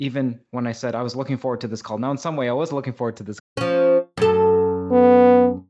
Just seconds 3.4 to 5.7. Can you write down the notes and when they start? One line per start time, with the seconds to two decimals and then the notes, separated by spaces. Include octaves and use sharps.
3.57 F3 C#4
4.18 F#2 A4
4.91 B3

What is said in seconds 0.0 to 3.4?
even when I said I was looking forward to this call. Now, in some way, I was looking forward to this